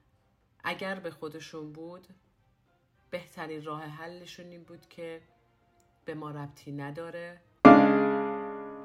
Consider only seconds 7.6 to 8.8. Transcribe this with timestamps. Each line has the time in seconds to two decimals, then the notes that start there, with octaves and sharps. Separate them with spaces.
7.65 C#3 G#3 D4 F5 D6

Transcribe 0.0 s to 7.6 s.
اگر به خودشون بود بهترین راه حلشون این بود که به ما ربطی نداره